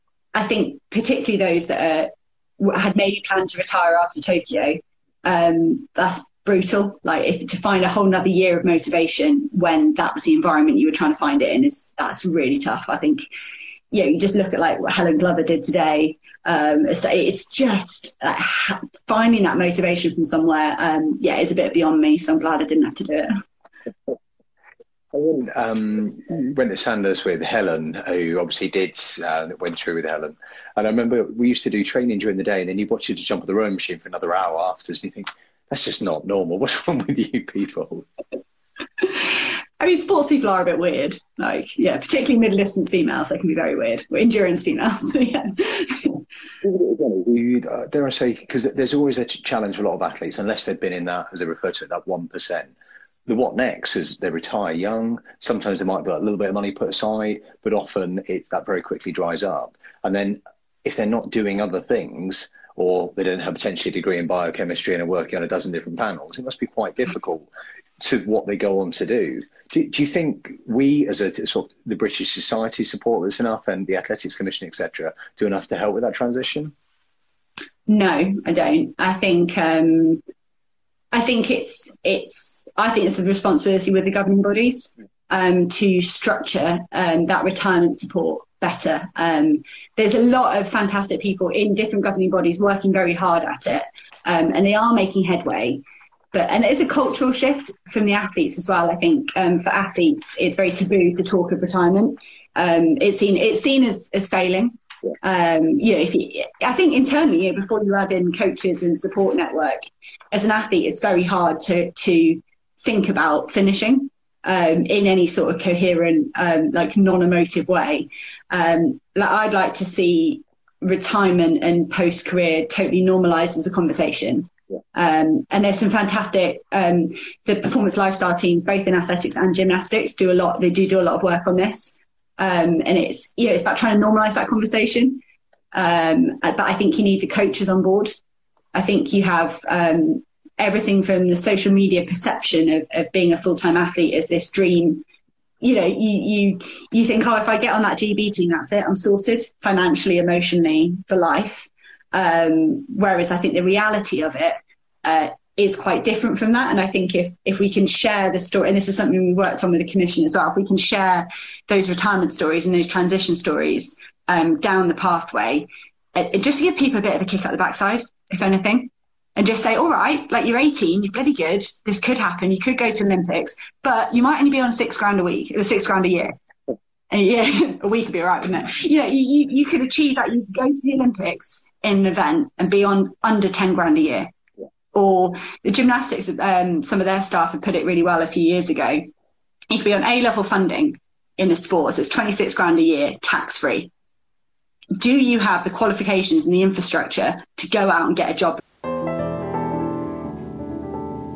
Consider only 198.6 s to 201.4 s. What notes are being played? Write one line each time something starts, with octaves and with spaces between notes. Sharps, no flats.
E2 C5
E3
E5
E1 D5
E1
G4
E2 A4
E4
E3 D4
E4
E1
E1
D2
C3
E1 D4
E4
E3
G4
D2 A4
C3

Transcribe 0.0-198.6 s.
I think particularly those that are, had maybe planned to retire after Tokyo, um, that's brutal. Like if to find a whole nother year of motivation when that was the environment you were trying to find it in is that's really tough. I think, yeah, you just look at like what Helen Glover did today. Um, it's, it's just finding that motivation from somewhere. Um, yeah, is a bit beyond me. So I'm glad I didn't have to do it. Um, went to Sanders with Helen, who obviously did uh, went through with Helen, and I remember we used to do training during the day, and then you watch you to jump on the rowing machine for another hour afterwards, and you think that's just not normal. What's wrong with you people? I mean, sports people are a bit weird. Like, yeah, particularly middle distance females, they can be very weird. Endurance females, yeah. Uh, dare I say, because there's always a challenge for a lot of athletes, unless they've been in that, as they refer to it, that 1%. The what next is they retire young. Sometimes there might be a little bit of money put aside, but often it's that very quickly dries up. And then if they're not doing other things, or they don't have potentially a degree in biochemistry and are working on a dozen different panels, it must be quite difficult to what they go on to do. Do, do you think we, as a sort of the British society, support this enough, and the Athletics Commission, etc., do enough to help with that transition? No, I don't. I think um, I think it's it's I think it's a responsibility with the governing bodies um, to structure um, that retirement support better. Um, there's a lot of fantastic people in different governing bodies working very hard at it, um, and they are making headway. But and it's a cultural shift from the athletes as well. I think um, for athletes, it's very taboo to talk of retirement. Um, it's seen it's seen as as failing. Um, you know, if you, I think internally, you know, before you add in coaches and support network, as an athlete, it's very hard to to think about finishing um, in any sort of coherent, um, like non-emotive way. Um, like I'd like to see retirement and post-career totally normalized as a conversation. Yeah. Um, and there's some fantastic um, the performance lifestyle teams, both in athletics and gymnastics, do a lot. They do do a lot of work on this, um, and it's yeah, it's about trying to normalize that conversation. but I think you need the coaches on board. I think you have um, everything from the social media perception of, of being a full time athlete as this dream. You know, you, you, you think, oh, if I get on that GB team, that's it. I'm sorted financially, emotionally for life. Um, whereas I think the reality of it uh, is quite different from that. And I think if, if we can share the story, and this is something we worked on with the commission as well, if we can share those retirement stories and those transition stories um, down the pathway, it, it just to give people a bit of a kick up the backside, if anything and just say, all right, like you're 18, you're bloody good. This could happen. You could go to Olympics, but you might only be on six grand a week, the six grand a year. And yeah, a week would be all right, wouldn't it? You know, you, you could achieve that. You could go to the Olympics in an event and be on under 10 grand a year. Or the gymnastics, um, some of their staff had put it really well a few years ago. You could be on A level funding in the sports. It's 26 grand a year, tax free. Do you have the qualifications and the infrastructure to go out and get a job